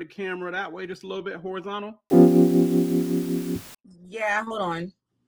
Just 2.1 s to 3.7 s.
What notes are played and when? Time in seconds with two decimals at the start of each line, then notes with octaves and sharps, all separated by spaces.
2.11 F3 B3 C#4 F4 G4